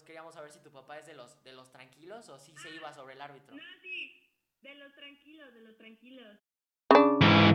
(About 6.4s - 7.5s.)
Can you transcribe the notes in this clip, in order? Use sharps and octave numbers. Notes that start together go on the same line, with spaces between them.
C#3 D4
G#2 E3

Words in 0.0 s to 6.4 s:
queríamos saber si tu papá es de los, de los tranquilos o si se iba sobre el árbitro. No, sí. De los tranquilos, de los tranquilos,